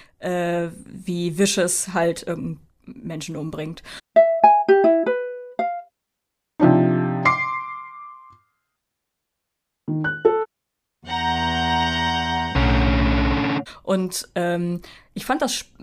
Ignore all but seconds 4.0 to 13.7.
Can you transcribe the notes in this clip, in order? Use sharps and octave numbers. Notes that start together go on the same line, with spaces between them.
E5
G#5
G4
E4
B4
F5
C3 F3 D4 D#4
C6 D6 C7
D#3
F#6
A4
E2 F#5 A#5 G6
B1 A2 D3 C#4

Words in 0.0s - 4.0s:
äh, wie Vicious halt ähm, Menschen umbringt.